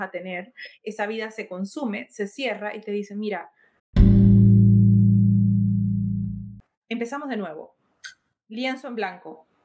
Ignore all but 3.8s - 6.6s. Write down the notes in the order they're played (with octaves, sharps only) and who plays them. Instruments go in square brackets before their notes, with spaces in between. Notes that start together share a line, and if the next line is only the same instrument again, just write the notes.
[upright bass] A1 G3